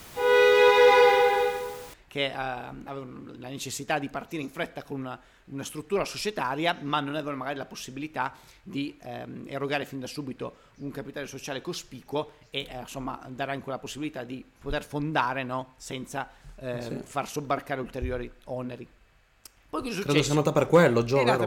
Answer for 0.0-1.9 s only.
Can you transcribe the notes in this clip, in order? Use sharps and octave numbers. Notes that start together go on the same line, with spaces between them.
G#4 B4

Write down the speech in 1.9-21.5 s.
che eh, avevano la necessità di partire in fretta con una, una, struttura societaria, ma non avevano magari la possibilità di ehm, erogare fin da subito un capitale sociale cospicuo e eh, insomma dare anche la possibilità di poter fondare no? senza eh, sì. far sobbarcare ulteriori oneri. Poi cosa è Credo sia nata per quello, Gio, vero?